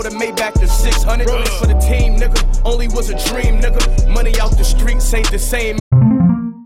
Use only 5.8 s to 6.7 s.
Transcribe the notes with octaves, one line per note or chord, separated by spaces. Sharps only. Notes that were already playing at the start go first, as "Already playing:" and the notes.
C3
A3
C4
F3
A#3